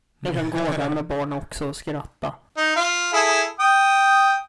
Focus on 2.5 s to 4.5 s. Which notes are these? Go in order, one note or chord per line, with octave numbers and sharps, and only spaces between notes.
D#4
F4
E4 G#4 A4
G5 D#6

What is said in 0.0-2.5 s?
Jag kan gå där med barn också och skratta.